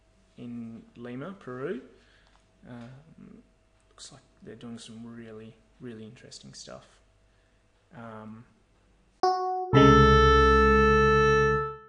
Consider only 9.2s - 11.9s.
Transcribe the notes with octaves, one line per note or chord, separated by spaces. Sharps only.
F#4
C2 C#3 G#3 A4